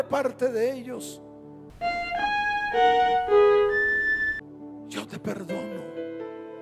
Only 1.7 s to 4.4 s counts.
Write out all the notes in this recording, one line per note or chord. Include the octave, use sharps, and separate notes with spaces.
F5
G#5
A#4 F#5
G#4 B4
A6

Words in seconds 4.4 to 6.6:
yo te perdono.